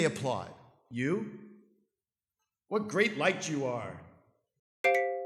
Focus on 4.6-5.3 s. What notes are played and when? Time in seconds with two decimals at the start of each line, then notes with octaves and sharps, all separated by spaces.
4.84 G4 C5 F5 C7 D7
4.95 B6 C#7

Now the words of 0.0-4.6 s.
applaud? You? What great light you are.